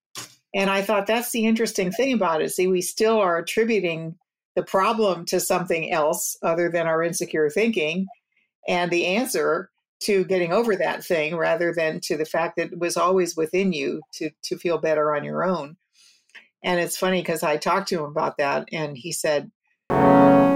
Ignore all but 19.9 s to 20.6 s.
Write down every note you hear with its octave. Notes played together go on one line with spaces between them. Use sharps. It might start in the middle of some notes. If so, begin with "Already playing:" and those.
Already playing: E2 C#3 F#3 A3
C#4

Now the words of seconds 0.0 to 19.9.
And I thought that's the interesting thing about it. See, we still are attributing the problem to something else other than our insecure thinking and the answer to getting over that thing rather than to the fact that it was always within you to, to feel better on your own. And it's funny because I talked to him about that and he said,